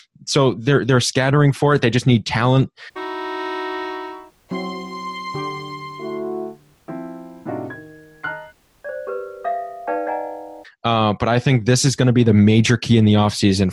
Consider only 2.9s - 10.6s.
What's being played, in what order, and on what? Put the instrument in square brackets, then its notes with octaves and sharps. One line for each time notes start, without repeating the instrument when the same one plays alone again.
[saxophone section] D#4 E4 F#4
[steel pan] F#3 C4 E4 [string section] C6
[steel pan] D3 G4
[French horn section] A3 E4 F#4
[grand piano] F3 C4 E4
A2 C3 D4 D#4 F4 F#4
D#3 G#6
D#5 A5 A#5 F6 F#6 C7
[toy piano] C5 D5
G4 A#4 B4
E5 F5 D#6
D#4 B4 D5 F5 G5 A5
D5 D#5 F#5 G#5 A#5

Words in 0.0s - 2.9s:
so they're they're scattering for it. They just need talent.